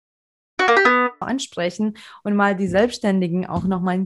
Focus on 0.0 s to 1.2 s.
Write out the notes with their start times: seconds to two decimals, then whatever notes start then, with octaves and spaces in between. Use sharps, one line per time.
0.59 F#4
0.68 A#3
0.77 G4
0.85 B3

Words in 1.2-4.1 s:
ansprechen und mal die Selbstständigen auch noch mal ein